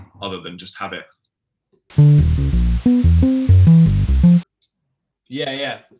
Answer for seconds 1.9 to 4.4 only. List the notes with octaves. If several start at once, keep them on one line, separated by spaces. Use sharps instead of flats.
D3
D#1
C#2
A#1
B3
E2
C4
F#2
E3
G1
C2
F3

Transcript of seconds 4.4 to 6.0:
Yeah, yeah.